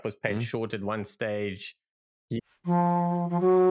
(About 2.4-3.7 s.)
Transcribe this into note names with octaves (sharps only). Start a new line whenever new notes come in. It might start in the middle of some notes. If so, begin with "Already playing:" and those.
F3
F3
F#3